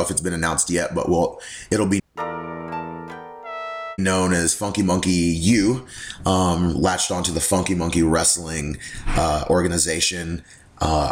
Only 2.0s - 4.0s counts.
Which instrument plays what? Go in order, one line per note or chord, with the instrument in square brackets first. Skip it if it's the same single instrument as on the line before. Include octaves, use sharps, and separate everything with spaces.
[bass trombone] E2 [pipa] B2 F4 A#5 [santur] A4 A#4 D5
[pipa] A#3 A5
G3 B3 G5
[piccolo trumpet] E5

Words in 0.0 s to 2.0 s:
if it's been announced yet, but will it'll be